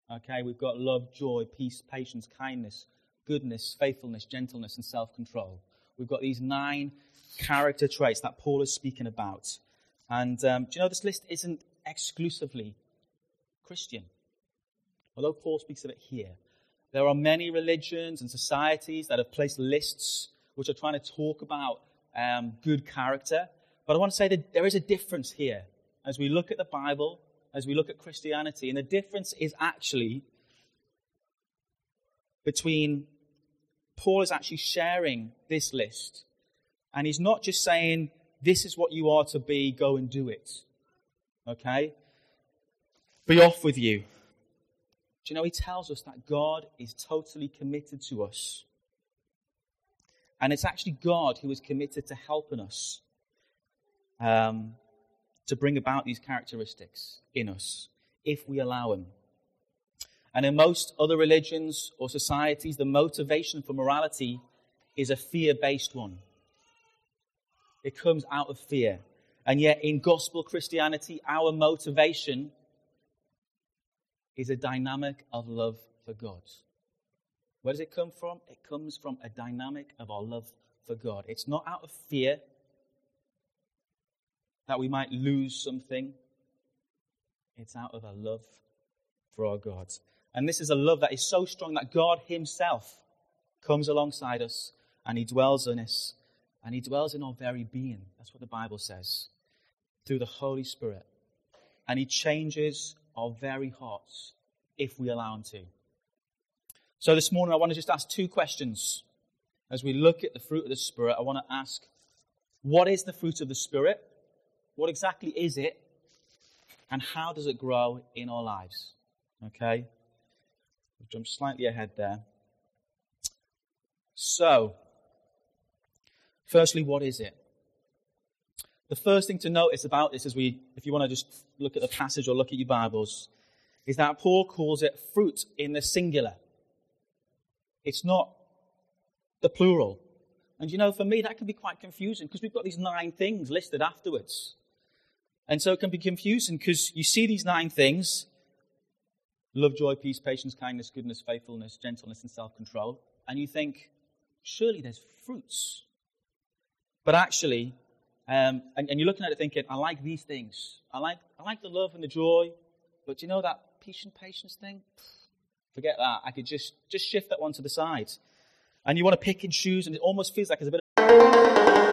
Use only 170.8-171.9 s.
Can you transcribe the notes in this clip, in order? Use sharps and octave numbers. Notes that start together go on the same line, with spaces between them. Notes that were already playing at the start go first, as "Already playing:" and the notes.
A3
A#3
C4
A#3
A3
G#3
G3
G#3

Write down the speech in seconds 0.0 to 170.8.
Okay, we've got love, joy, peace, patience, kindness, goodness, faithfulness, gentleness, and self control. We've got these nine character traits that Paul is speaking about. And um, do you know this list isn't exclusively Christian? Although Paul speaks of it here, there are many religions and societies that have placed lists which are trying to talk about um, good character. But I want to say that there is a difference here as we look at the Bible, as we look at Christianity, and the difference is actually between Paul is actually sharing this list, and he's not just saying, This is what you are to be, go and do it. Okay? Be off with you. Do you know, he tells us that God is totally committed to us. And it's actually God who is committed to helping us um, to bring about these characteristics in us if we allow Him. And in most other religions or societies, the motivation for morality is a fear based one. It comes out of fear. And yet, in gospel Christianity, our motivation is a dynamic of love for God. Where does it come from? It comes from a dynamic of our love for God. It's not out of fear, that we might lose something. It's out of a love for our God. And this is a love that is so strong that God Himself comes alongside us and He dwells in us and He dwells in our very being. That's what the Bible says. Through the Holy Spirit. And He changes our very hearts if we allow Him to. So this morning I want to just ask two questions. As we look at the fruit of the Spirit, I want to ask, what is the fruit of the Spirit? What exactly is it? And how does it grow in our lives? Okay? We'll jump slightly ahead there. So, firstly, what is it? The first thing to notice about this, as we, if you want to just look at the passage or look at your Bibles, is that Paul calls it fruit in the singular. It's not the plural. And you know, for me, that can be quite confusing because we've got these nine things listed afterwards. And so it can be confusing because you see these nine things love, joy, peace, patience, kindness, goodness, faithfulness, gentleness, and self control. And you think, surely there's fruits. But actually, um, and, and, you're looking at it thinking, I like these things. I like, I like the love and the joy. But do you know that peace and patience thing? Forget that. I could just, just shift that one to the side. And you want to pick and choose, and it almost feels like it's a bit